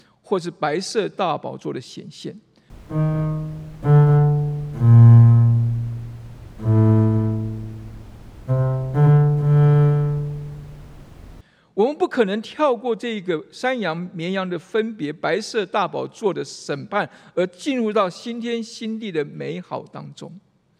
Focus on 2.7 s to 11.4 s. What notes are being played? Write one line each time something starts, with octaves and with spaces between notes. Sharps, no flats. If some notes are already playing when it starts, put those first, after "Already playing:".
D#3
D3
A#2
A2
C3
D3
D3